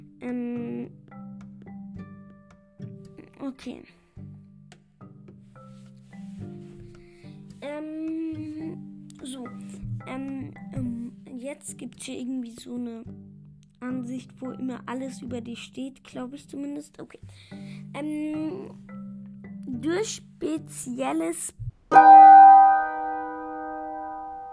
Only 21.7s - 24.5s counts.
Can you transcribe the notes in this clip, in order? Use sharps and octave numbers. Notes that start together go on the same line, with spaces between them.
D#4 B4 G5